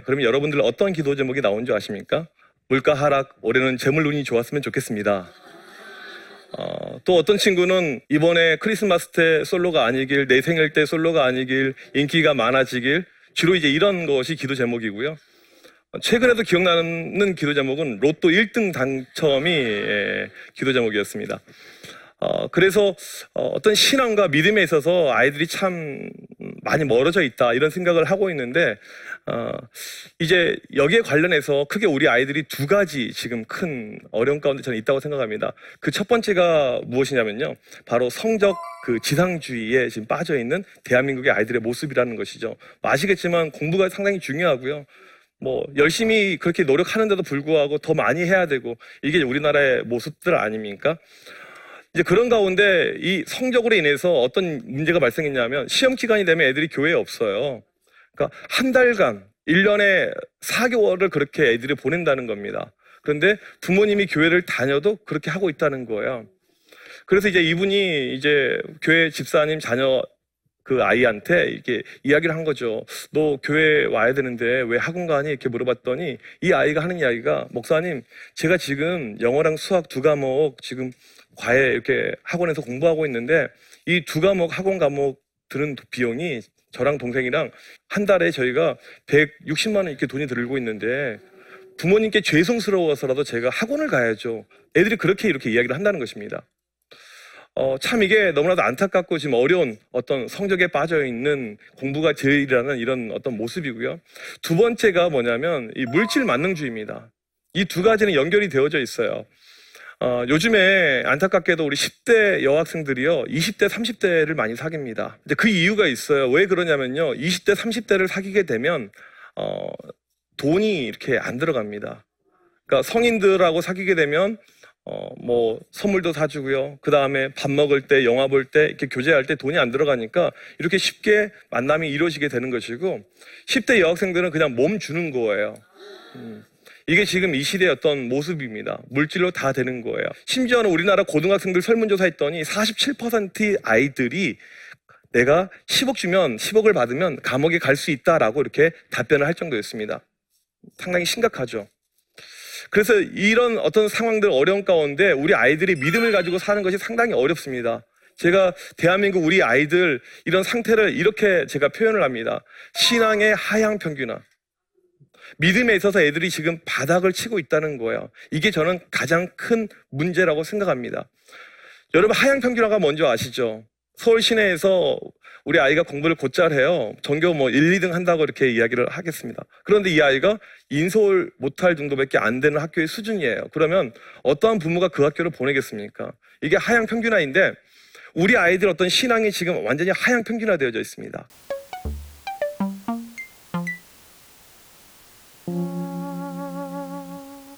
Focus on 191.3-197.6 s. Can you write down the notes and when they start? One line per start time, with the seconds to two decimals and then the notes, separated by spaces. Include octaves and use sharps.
191.50 C#5
191.73 F#5
191.85 D2
192.27 G5
192.42 D5
192.60 G3
192.88 A#3
193.18 C7
193.54 F3
193.67 B6
195.48 F3 C#4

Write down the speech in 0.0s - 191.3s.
그러면 여러분들 어떤 기도 제목이 나온 줄 아십니까? 물가 하락, 올해는 재물 운이 좋았으면 좋겠습니다. 어, 또 어떤 친구는 이번에 크리스마스 때 솔로가 아니길, 내 생일 때 솔로가 아니길, 인기가 많아지길, 주로 이제 이런 것이 기도 제목이고요. 어, 최근에도 기억나는 기도 제목은 로또 1등 당첨이 예, 기도 제목이었습니다. 어, 그래서 어, 어떤 신앙과 믿음에 있어서 아이들이 참 많이 멀어져 있다 이런 생각을 하고 있는데 어, 이제 여기에 관련해서 크게 우리 아이들이 두 가지 지금 큰 어려움 가운데 저는 있다고 생각합니다. 그 첫 번째가 무엇이냐면요, 바로 성적 그 지상주의에 지금 빠져 있는 대한민국의 아이들의 모습이라는 것이죠. 뭐 아시겠지만 공부가 상당히 중요하고요. 뭐 열심히 그렇게 노력하는데도 불구하고 더 많이 해야 되고 이게 우리나라의 모습들 아닙니까? 이제 그런 가운데 이 성적으로 인해서 어떤 문제가 발생했냐면 시험 기간이 되면 애들이 교회에 없어요. 그러니까 한 달간 1년에 4개월을 그렇게 애들이 보낸다는 겁니다. 그런데 부모님이 교회를 다녀도 그렇게 하고 있다는 거예요. 그래서 이제 이분이 이제 교회 집사님 자녀 그 아이한테 이렇게 이야기를 한 거죠. 너 교회 와야 되는데 왜 학원 가니? 이렇게 물어봤더니 이 아이가 하는 이야기가 목사님, 제가 지금 영어랑 수학 두 과목 지금 과외 이렇게 학원에서 공부하고 있는데 이 두 과목 학원 과목 드는 비용이 저랑 동생이랑 한 달에 저희가 160만 원 이렇게 돈이 들고 있는데 부모님께 죄송스러워서라도 제가 학원을 가야죠. 애들이 그렇게 이렇게 이야기를 한다는 것입니다. 어, 참 이게 너무나도 안타깝고 지금 어려운 어떤 성적에 빠져 있는 공부가 제일이라는 이런 어떤 모습이고요. 두 번째가 뭐냐면 이 물질 만능주의입니다. 이 두 가지는 연결이 되어져 있어요. 어, 요즘에 안타깝게도 우리 10대 여학생들이요, 20대, 30대를 많이 사깁니다. 이제 그 이유가 있어요. 왜 그러냐면요, 20대, 30대를 사귀게 되면, 어, 돈이 이렇게 안 들어갑니다. 그러니까 성인들하고 사귀게 되면, 어, 뭐, 선물도 사주고요. 그 다음에 밥 먹을 때, 영화 볼 때, 이렇게 교제할 때 돈이 안 들어가니까 이렇게 쉽게 만남이 이루어지게 되는 것이고, 10대 여학생들은 그냥 몸 주는 거예요. 음. 이게 지금 이 시대의 어떤 모습입니다. 물질로 다 되는 거예요. 심지어는 우리나라 고등학생들 설문조사 했더니 47%의 아이들이 내가 10억 주면 10억을 받으면 감옥에 갈 수 있다라고 이렇게 답변을 할 정도였습니다. 상당히 심각하죠. 그래서 이런 어떤 상황들 어려운 가운데 우리 아이들이 믿음을 가지고 사는 것이 상당히 어렵습니다. 제가 대한민국 우리 아이들 이런 상태를 이렇게 제가 표현을 합니다. 신앙의 하향 평균화. 믿음에 있어서 애들이 지금 바닥을 치고 있다는 거예요. 이게 저는 가장 큰 문제라고 생각합니다. 여러분 하향 평균화가 뭔지 아시죠? 서울 시내에서 우리 아이가 공부를 곧잘 해요. 전교 뭐 1, 2등 한다고 이렇게 이야기를 하겠습니다. 그런데 이 아이가 인서울 못할 정도밖에 안 되는 학교의 수준이에요. 그러면 어떠한 부모가 그 학교를 보내겠습니까? 이게 하향 평균화인데 우리 아이들 어떤 신앙이 지금 완전히 하향 평균화 되어져 있습니다.